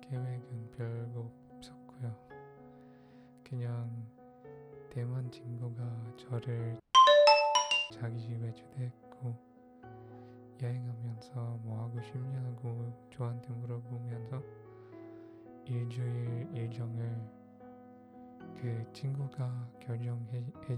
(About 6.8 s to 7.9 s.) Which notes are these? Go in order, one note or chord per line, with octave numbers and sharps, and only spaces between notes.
C6
D5
A5
B5
F7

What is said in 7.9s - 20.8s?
자기 집에 초대했고 여행하면서 뭐 하고 싶냐고 저한테 물어보면서 일주일 일정을 그 친구가 결정해